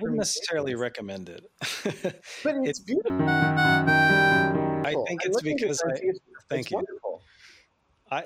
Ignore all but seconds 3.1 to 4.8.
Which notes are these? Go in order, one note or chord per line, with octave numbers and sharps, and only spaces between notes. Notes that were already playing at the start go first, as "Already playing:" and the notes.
Already playing: F#2
D#3
F#5
D#3
F#5
F#2
D#3 G5
G3
F#2
D#3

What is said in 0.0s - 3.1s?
wouldn't necessarily recommend it, but it's, beautiful.